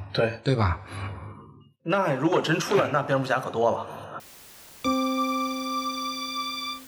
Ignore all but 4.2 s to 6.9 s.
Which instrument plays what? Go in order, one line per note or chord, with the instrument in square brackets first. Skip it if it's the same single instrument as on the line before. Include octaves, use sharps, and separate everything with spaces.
[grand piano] C4 [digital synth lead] D6